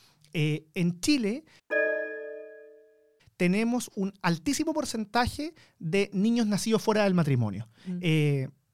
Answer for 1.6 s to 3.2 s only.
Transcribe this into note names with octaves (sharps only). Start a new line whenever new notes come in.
D#4 A4 D5 D#5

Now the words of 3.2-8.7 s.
tenemos un altísimo porcentaje de niños nacidos fuera del matrimonio. Mm. Eh,